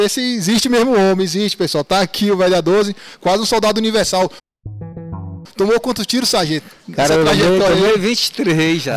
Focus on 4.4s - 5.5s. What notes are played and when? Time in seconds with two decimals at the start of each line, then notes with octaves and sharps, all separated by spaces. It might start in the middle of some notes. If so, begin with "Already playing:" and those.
4.65 G#2
4.81 E3
4.97 E3
5.12 F#2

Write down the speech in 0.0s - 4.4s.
ver se existe mesmo o homem. Existe, pessoal. Tá aqui o Verdadoze, quase um soldado universal.